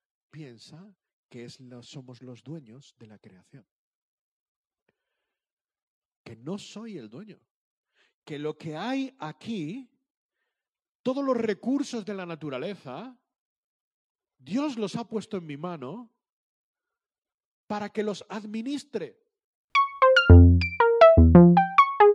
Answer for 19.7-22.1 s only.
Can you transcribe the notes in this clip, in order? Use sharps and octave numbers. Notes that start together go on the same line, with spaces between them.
C#6
C5
F6
F2
D7
A#4
E5
E2
F3
G5
C#6
G#4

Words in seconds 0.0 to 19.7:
piensa que es somos los dueños de la creación que no soy el dueño, que lo que hay aquí, todos los recursos de la naturaleza, Dios los ha puesto en mi mano para que los administre,